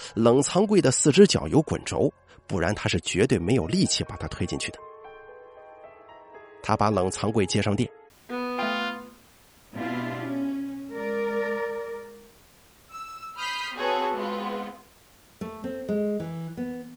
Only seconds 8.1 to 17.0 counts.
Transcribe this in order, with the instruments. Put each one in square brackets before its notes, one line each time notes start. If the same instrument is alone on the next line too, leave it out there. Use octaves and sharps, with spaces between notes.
[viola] B3
[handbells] A3 G5 [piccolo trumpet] F4
[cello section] B2 C4 D4 E4 F4 G4
C#4
G#3 A#4 D5
[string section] E6
B5 D#6 F6 G6 B6 C7
C4 F#4 G#4 A4 B4 C#5
G#3 B3 C4 F4
[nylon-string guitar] A3
C4
G#3
E3
B3